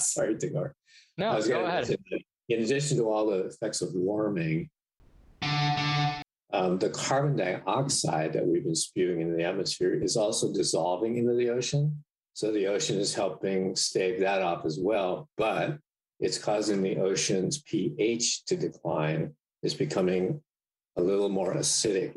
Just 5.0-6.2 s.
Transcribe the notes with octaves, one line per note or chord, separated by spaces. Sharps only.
D3
D3